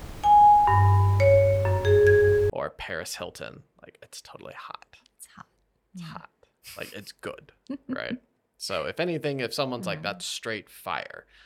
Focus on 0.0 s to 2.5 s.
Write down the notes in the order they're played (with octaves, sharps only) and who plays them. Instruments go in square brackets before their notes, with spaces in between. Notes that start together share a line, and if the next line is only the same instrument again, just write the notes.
[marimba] G#5
G2
C#5
F#2
G#4
G#6